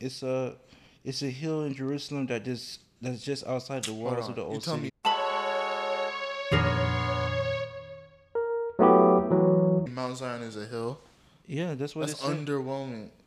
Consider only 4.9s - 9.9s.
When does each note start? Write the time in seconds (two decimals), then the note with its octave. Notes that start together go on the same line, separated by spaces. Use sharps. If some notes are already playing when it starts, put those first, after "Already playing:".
5.05 G#3 F#4 A4 C#5 A5 B5
6.52 F2 A#2 D#3 B3 D4 G#4 A#4 C6
8.35 A#4
8.79 F#3 A3 B3 E4 G4
9.31 E3 F#3